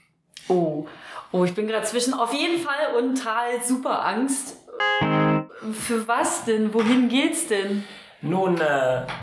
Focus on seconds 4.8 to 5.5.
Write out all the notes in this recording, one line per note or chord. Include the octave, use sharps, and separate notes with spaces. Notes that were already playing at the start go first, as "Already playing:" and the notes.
Already playing: G#4 C5
D#3 G#3 C4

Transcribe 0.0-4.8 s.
Oh. Oh, ich bin gerade zwischen auf jeden Fall und Tal super Angst.